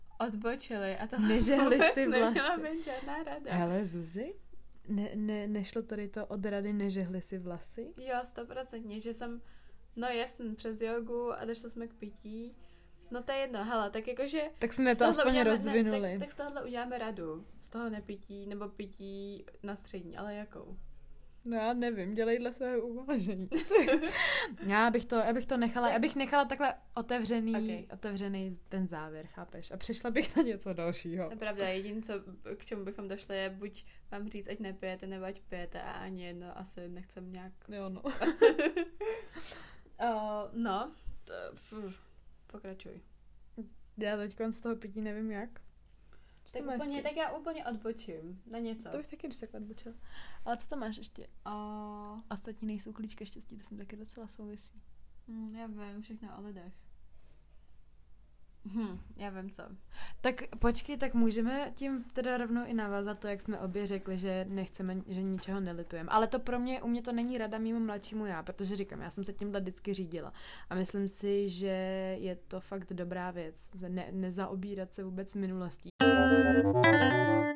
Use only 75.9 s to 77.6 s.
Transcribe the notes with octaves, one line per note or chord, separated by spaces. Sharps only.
F#2 C4
E2
F#2
E2
F#2
G2
B2
A2 E4
D4
G2 C4
B2 D4
A2